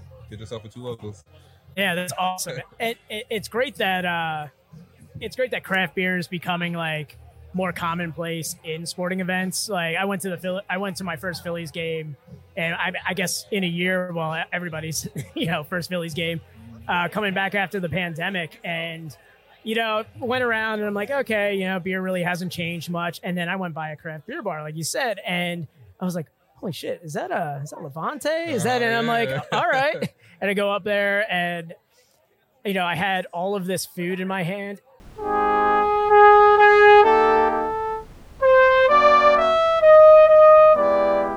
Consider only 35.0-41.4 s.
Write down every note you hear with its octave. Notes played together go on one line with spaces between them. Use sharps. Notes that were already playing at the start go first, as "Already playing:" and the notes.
G#3 C4 D#4 G4 G#4
G#4
G#4
A#3 D#4 G4 A4
A4
C5
A#3 C#4 F#4 D5
E5
D#5
D#5
G#3 B3 E4 G4 D5